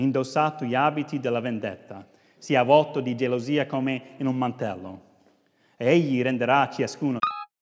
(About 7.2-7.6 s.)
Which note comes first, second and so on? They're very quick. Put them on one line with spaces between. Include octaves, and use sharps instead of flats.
D#6 E6 G#5